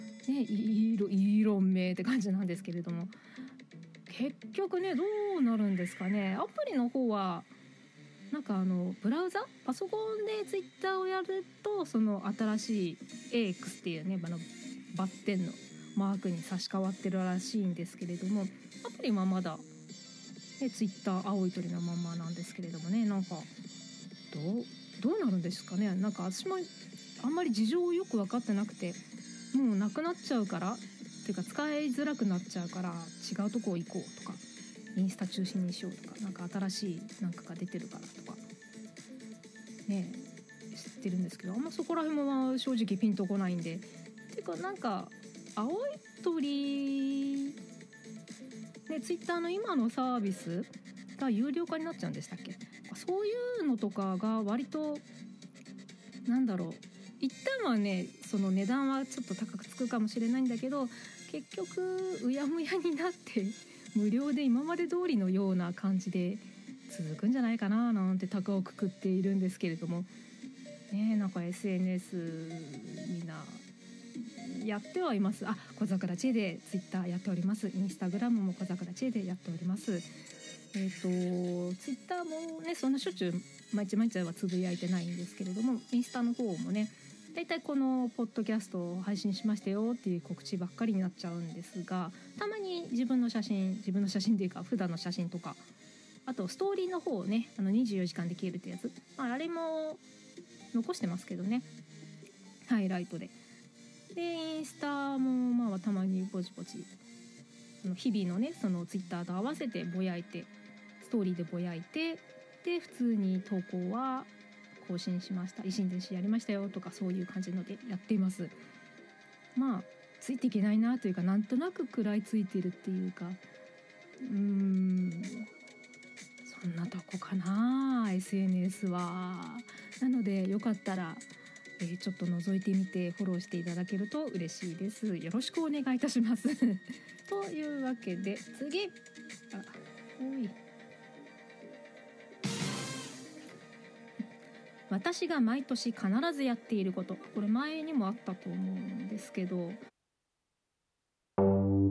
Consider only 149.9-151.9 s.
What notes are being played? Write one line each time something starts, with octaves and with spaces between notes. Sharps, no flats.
G2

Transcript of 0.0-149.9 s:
ねイーロン名って感じなんですけれども。結局ねどうなるんですかね。アプリの方はなんかあのブラウザ？パソコンでツイッターをやるとその新しい AX っていうねあの バッテンのマークに差し替わってるらしいんですけれどもアプリはまだ、ね、ツイッター青い鳥のまんまなんですけれどもね。なんかどう？どうなるんですかね？なんか私もあんまり事情をよく分かってなくてもうなくなっちゃうからっていうか使いづらくなっちゃうから違うとこ行こうとかインスタ中心にしようとか何か新しいなんかが出てるからとか。ね知ってるんですけどあんまそこら辺も正直ピンとこないんで。っていうかなんか青い鳥ねツイッターの今のサービスが有料化になっちゃうんでしたっけ？そういうのとかが割となんだろう。一旦はねその値段はちょっと高くつくかもしれないんだけど結局うやむやになって無料で今まで通りのような感じで続くんじゃないかななんて高をくくっているんですけれども。ねなんか SNS みんなやってはいます。あ小桜知恵でツイッターやっております。インスタグラムも小桜知恵でやっております。えっ、ー、とツイッターもねそんなしょっちゅう毎日毎日はつぶやいてないんですけれどもインスタの方もね大体このポッドキャストを配信しましたよっていう告知ばっかりになっちゃうんですがたまに自分の写真自分の写真っていうか普段の写真とか あとストーリーの方をねあの24時間で消えるってやつ、まあ、あれも 残してますけどねハイライトで。でインスタもまあたまにぼちぼち日々のねそのツイッターと合わせてぼやいてストーリーでぼやいてで普通に投稿は更新しました。維新伝心やりましたよとかそういう感じのでやっています。まあついていけないなというかなんとなく食らいついてるっていうか。うーん。そんなとこかな SNS は。なのでよかったらえー、ちょっと覗いてみてフォローしていただけると嬉しいです。よろしくお願いいたします。というわけで次。あおい。私が毎年必ずやっていること。これ前にもあったと思うんですけど